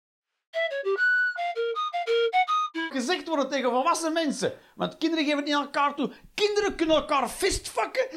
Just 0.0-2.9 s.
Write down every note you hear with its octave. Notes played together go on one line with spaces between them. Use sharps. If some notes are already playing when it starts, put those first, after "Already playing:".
E5
C#5
G4
F#6
F5
A#4
D#6
F5
A#4
F#5
D#6
E4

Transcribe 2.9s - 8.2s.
gezegd worden tegen volwassen mensen? Want kinderen geven het niet aan elkaar toe. Kinderen kunnen elkaar fistvakken